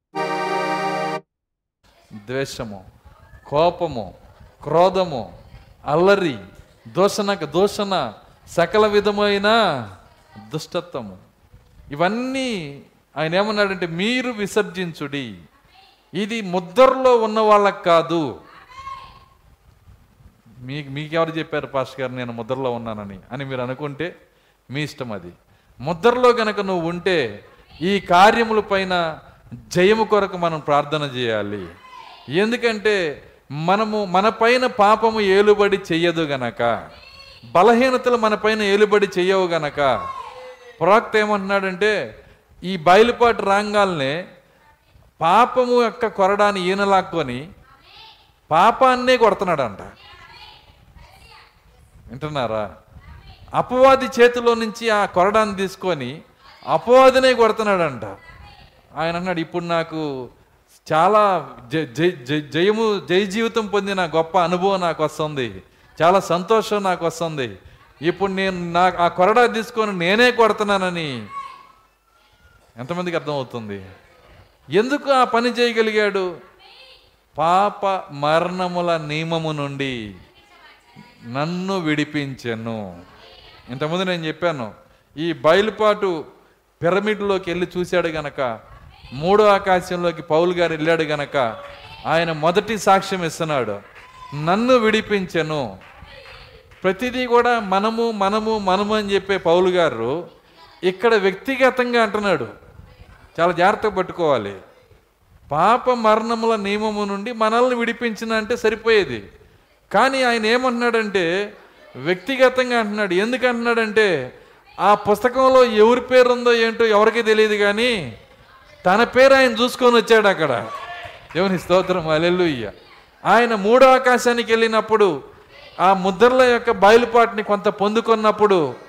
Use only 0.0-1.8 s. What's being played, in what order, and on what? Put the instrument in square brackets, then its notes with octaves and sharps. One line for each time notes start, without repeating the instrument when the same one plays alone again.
[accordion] D#3 F#3 D#4 G4 G5 A#5